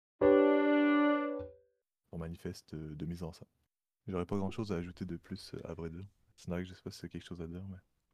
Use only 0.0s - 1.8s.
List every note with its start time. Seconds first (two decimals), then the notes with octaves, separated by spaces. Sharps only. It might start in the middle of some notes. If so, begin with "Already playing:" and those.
0.21 D4 G4 B4 C#5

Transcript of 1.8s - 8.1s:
Son manifeste de mise en scène. J'aurais pas grand chose à ajouter de plus à vrai dire. Snack, je sais pas si c'est quelque chose à dire, mais.